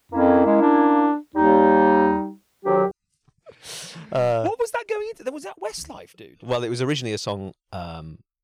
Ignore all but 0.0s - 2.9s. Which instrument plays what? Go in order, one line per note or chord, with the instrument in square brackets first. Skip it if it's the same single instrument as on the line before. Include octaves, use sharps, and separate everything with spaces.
[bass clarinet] F2 [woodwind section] A#3 C#4 E4
[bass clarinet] G#3
D4
[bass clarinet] D#2 [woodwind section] G3 D#4
[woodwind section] D2 D#3 F#3 [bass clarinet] G4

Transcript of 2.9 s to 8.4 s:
Uh, what was that going into? Was that Westlife, dude? well, it was originally a song um,